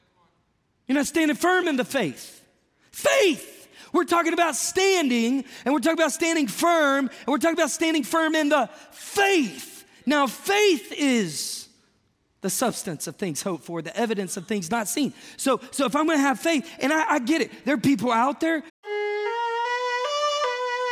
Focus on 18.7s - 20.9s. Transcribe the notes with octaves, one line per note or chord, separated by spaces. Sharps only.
G#4
A#4
B4
D5
B4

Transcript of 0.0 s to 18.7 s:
You're not standing firm in the faith. Faith! We're talking about standing, and we're talking about standing firm, and we're talking about standing firm in the faith. Now, faith is the substance of things hoped for, the evidence of things not seen. So, so if I'm gonna have faith, and I, I get it, there are people out there,